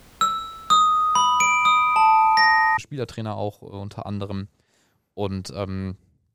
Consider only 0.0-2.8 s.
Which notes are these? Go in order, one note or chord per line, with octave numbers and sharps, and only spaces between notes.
E6
D#6
B5
D7
D#6
A5
A#6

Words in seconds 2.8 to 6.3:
Spielertrainer auch äh, unter anderem und ähm,